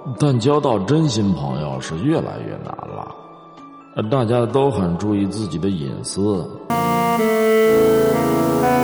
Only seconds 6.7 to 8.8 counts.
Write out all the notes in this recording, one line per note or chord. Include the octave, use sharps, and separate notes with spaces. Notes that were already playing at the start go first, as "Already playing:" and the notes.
Already playing: F#2 D3 F3 A#3
A3
E2 C#3 E3
A#3
B3